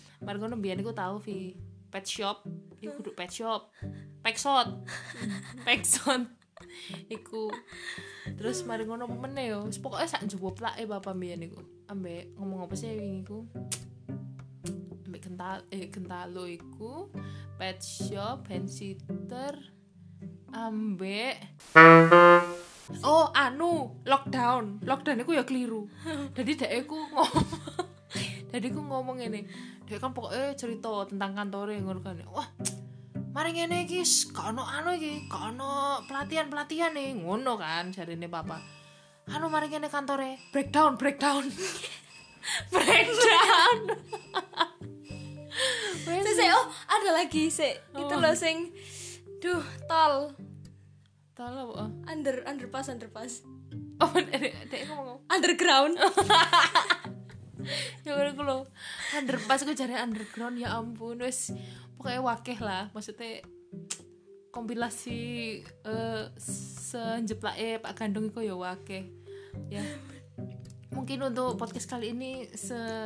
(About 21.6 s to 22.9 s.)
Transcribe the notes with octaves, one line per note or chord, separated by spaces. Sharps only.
E3
F3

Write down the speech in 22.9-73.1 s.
Oh anu lockdown. Lockdown iku ya keliru. Jadi dek iku ngomong jadi aku ngomong ini dia kan pokoknya cerita tentang kantornya ngono kan. Wah mari ngene iki s- gak ono anu iki gak ono pelatihan-pelatihan nih ngono kan jarine papa. Anu mari ngene kantore. Breakdown breakdown. Breakdown Sik, oh ada lagi sih itu Oh. loh sing duh tol. Tolong apa? under underpass underpass. Oh dek ngomong underground. Ya udah lo underpass gue cari underground ya ampun. Wes pokoknya wakeh lah. Maksudnya kompilasi sejeplak eh Pak Gandong itu ya wakeh. Ya mungkin untuk podcast kali ini se